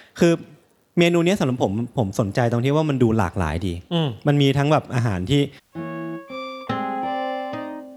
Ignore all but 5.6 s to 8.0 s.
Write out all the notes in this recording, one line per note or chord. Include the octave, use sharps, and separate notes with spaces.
E3 A#3 C#5
C4 D6
G3 G#3 C4 G#4
A#4 C5 D5
D#4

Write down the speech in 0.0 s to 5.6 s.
คือเมนูเนี้ยสำหรับผมผมสนใจตรงที่ว่ามันดูหลากหลายดีอืมมันมีทั้งแบบอาหารที่